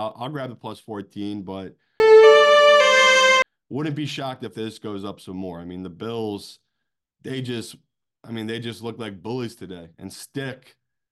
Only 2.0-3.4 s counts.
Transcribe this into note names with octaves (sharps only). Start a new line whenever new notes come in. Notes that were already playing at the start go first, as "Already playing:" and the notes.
Already playing: A4
D5
C5